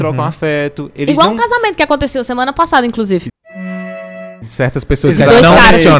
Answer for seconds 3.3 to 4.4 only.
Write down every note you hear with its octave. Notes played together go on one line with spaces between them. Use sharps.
F#3 E5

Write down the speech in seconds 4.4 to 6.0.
Que certas pessoas Exato. Dois não caras menciona.